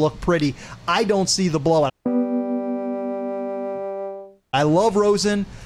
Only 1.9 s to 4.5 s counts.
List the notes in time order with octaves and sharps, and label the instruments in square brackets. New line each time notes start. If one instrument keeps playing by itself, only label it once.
[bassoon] G3 [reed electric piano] B3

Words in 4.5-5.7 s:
I love Rosen.